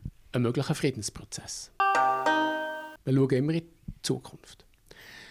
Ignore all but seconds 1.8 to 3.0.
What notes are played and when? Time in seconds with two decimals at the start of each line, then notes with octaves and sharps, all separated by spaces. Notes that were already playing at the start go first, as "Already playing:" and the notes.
Already playing: G4
1.95 C3
2.26 D#4